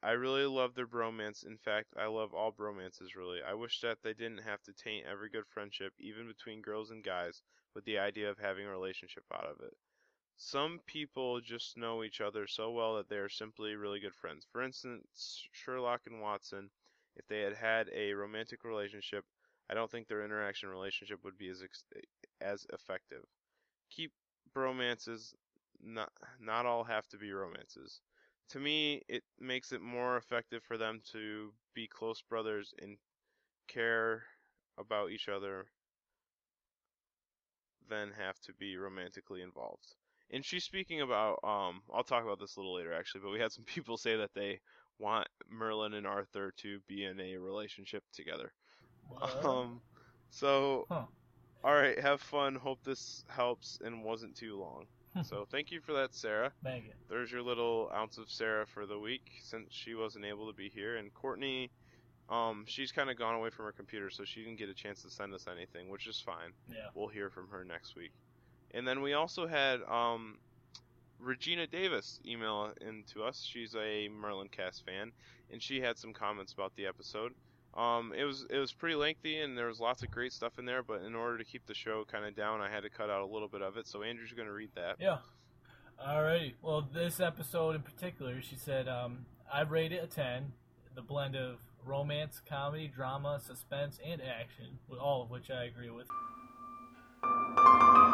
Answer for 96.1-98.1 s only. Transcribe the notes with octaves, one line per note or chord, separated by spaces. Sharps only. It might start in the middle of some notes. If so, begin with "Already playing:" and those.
Already playing: D6
D6
D6
C6
D6
D#6